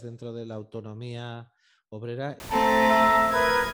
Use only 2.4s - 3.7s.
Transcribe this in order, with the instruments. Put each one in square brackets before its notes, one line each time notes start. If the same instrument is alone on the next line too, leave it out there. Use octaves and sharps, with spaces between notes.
[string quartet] A3 C4 A4 [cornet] A5 [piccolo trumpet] A#5
[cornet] E5
[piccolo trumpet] A#4 [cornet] B4 [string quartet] D#6 G#6